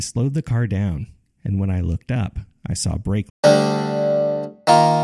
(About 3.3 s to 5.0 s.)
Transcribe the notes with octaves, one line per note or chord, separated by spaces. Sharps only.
D2 D3 G3 D4
D#3 A#3 F4